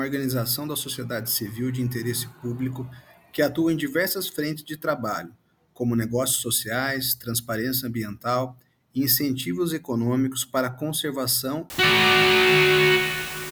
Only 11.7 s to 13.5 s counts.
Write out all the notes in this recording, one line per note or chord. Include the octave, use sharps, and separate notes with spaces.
F#4 D5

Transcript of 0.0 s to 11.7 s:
organização da sociedade civil de interesse público que atua em diversas frentes de trabalho, como negócios sociais, transparência ambiental incentivos econômicos para conservação